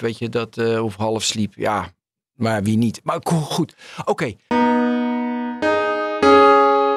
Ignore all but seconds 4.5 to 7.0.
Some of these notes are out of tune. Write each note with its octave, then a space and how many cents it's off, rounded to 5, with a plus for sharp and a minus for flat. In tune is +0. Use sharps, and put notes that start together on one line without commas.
B3 -25 D#4 +0 A#5 +0
D#4 -10 G#4 +0
C#4 +0 G#4 +0